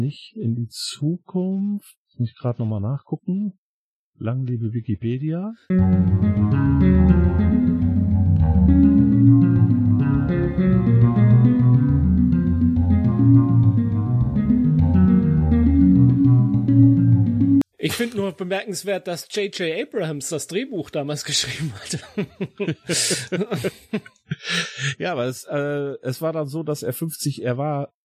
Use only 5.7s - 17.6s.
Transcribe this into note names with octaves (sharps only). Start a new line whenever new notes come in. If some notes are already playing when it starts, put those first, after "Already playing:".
Already playing: F#3
F#2
F3
G#2
G#3
G#2
C#3
D#2
F#3
D#2
F3
F2
G#3
B3
F3
F#2
G#3
F#2
D#3
D#2
F#3
C#4
G#3
A#2
C#4
A#2
F3
G#2
B3
G#2
C#3
C#2
F3
C#2
F#3
A#2
A#3
A#2
G#3
B2
B3
B2
C#3
D#2
F#3
B3
F3
F2
B3
F2
G#3
A#2
C#4
A#2
F3
G#2
A#3
G#2
B2
C#2
G#3
B3
D#3
F2
F#3
A#3
D#3
D#2
A#3
C#4
F#3
B2
C#4
B2
G#3
A#2
C#4
A#2
F3
G#2
A#3
C#4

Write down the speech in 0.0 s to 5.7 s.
nicht in die Zukunft. Muss ich gerade nochmal nachgucken. Lang liebe Wikipedia.